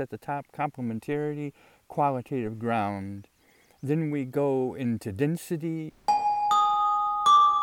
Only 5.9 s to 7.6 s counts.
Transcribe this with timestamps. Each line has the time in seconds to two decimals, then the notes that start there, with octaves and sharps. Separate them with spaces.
6.08 G#5
6.51 D#6
7.26 D6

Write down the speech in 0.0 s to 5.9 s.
at the top, complementarity, qualitative ground. Then we go into density,